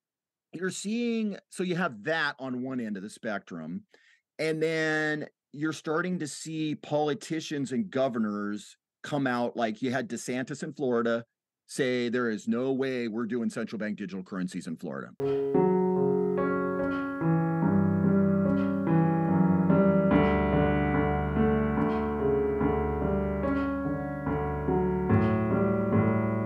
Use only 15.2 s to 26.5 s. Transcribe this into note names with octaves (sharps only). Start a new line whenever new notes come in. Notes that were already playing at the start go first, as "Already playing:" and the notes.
Already playing: C#3
F#3
C#3
C#4
C#4
E3
G2
G3
C#4
E3
F#2
G3
D2
D3
D2
A3
D2
C#3
D2
G3
C#4
D3
D2
F#3
A2
G3
A2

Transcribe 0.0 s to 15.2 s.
you're seeing so you have that on one end of the spectrum and then you're starting to see politicians and governors come out like you had DeSantis in Florida say there is no way we're doing central bank digital currencies in Florida.